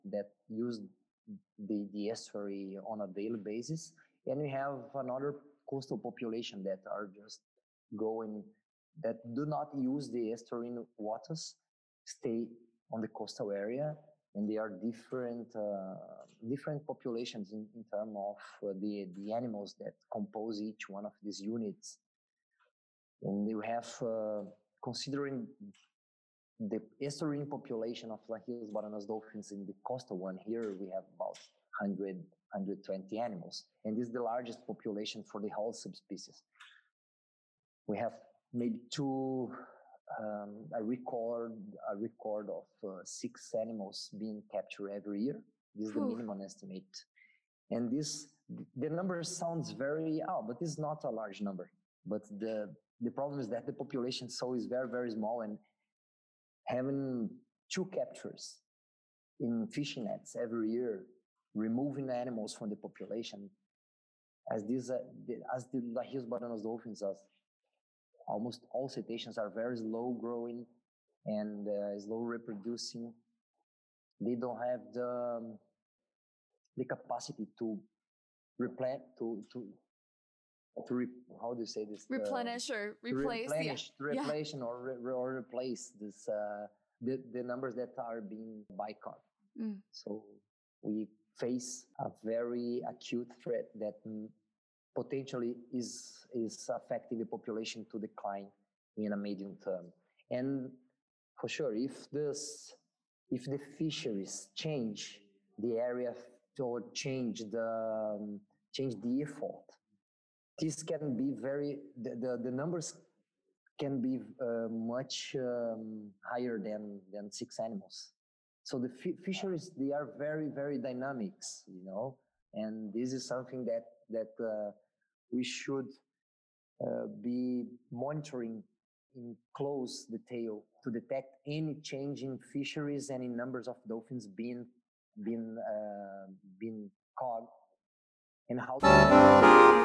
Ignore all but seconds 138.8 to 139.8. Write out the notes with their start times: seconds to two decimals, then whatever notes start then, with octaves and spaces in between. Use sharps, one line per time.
138.83 D2 G3 C#4 A5 E6
139.10 G2 G3 C4 D4
139.42 A#3 F4 G4 G#4 A#4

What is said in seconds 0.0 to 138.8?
that use the, the estuary on a daily basis, and we have another coastal population that are just going that do not use the estuarine waters, stay on the coastal area, and they are different uh, different populations in, in terms of uh, the the animals that compose each one of these units. And you have uh, considering the estuarine population of Lahille's bottlenose dolphins in the coastal one here, we have about 100, 120 animals. And this is the largest population for the whole subspecies. We have maybe two, um, a record, a record of uh, six animals being captured every year. This is the minimum estimate. And this, the number sounds very, oh, but it's not a large number. But the, the problem is that the population so is very, very small and having two captures in fishing nets every year, removing animals from the population, as these uh, as the Lahille's bottlenose dolphins, as almost all cetaceans are very slow growing and uh, slow reproducing. They don't have the um, the capacity to replant to to to re, how do you say this replenish uh, or replace replenish, yeah. replace yeah. or re, or replace this uh, the the numbers that are being bycaught. Mm. So we face a very acute threat that potentially is is affecting the population to decline in a medium term. And for sure, if this if the fisheries change the area or change the um, change the effort this can be very the, the, the numbers can be uh, much um, higher than than six animals so the f- fisheries they are very very dynamics you know and this is something that that uh, we should uh, be monitoring in close detail to detect any change in fisheries and in numbers of dolphins being being uh, being caught and how